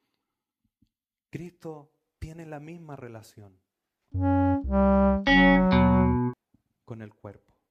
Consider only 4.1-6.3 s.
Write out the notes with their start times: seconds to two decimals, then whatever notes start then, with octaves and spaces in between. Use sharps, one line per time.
4.14 F#2 C#4
4.64 C2 G3
5.27 F1 F#3 C#4
5.72 D#2 B2